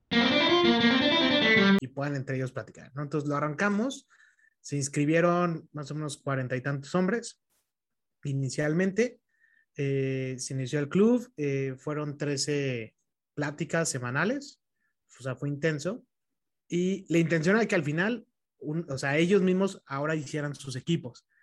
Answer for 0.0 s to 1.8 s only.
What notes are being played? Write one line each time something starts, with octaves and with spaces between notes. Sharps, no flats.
A#3
C4
D4
E4
F4
A#3
A#3
C4
D4
E4
C4
D4
A3
G3